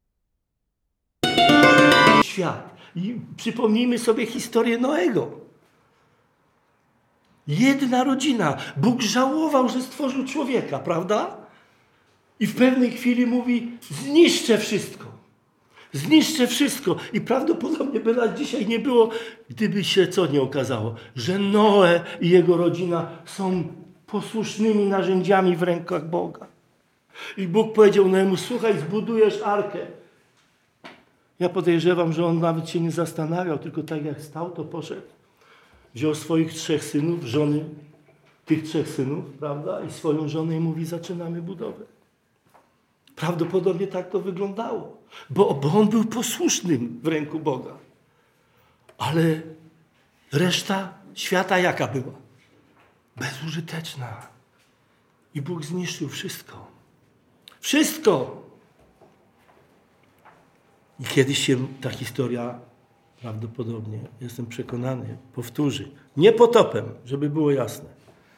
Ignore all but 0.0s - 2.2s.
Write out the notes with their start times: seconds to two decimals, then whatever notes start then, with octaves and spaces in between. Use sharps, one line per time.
1.23 F#5
1.38 F5
1.49 D4
1.63 C5
1.78 D4
1.92 B5
2.07 A3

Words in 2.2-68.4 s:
świat. I przypomnijmy sobie historię Noego. Jedna rodzina. Bóg żałował, że stworzył człowieka, prawda? I w pewnej chwili mówi: zniszczę wszystko. Zniszczę wszystko. I prawdopodobnie by nas dzisiaj nie było, gdyby się co nie okazało, że Noe i jego rodzina są posłusznymi narzędziami w rękach Boga. I Bóg powiedział Noemu: Słuchaj, zbudujesz arkę. Ja podejrzewam, że on nawet się nie zastanawiał, tylko tak jak stał, to poszedł wziął swoich trzech synów, żony tych trzech synów, prawda, i swoją żonę i mówi, zaczynamy budowę. Prawdopodobnie tak to wyglądało, bo, bo on był posłusznym w ręku Boga. Ale reszta świata jaka była? Bezużyteczna. I Bóg zniszczył wszystko. Wszystko. I kiedyś się ta historia prawdopodobnie, jestem przekonany, powtórzy. Nie potopem, żeby było jasne.